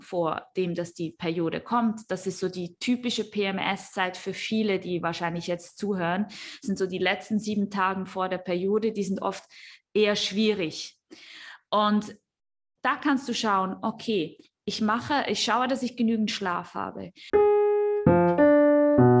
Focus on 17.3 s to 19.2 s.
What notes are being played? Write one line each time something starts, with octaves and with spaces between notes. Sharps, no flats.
G#4
F3
D4
B2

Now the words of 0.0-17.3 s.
vor dem, dass die Periode kommt, das ist so die typische PMS-Zeit für viele, die wahrscheinlich jetzt zuhören, sind so die letzten sieben Tagen vor der Periode, die sind oft eher schwierig. Und da kannst du schauen, okay, ich mache, ich schaue, dass ich genügend Schlaf habe.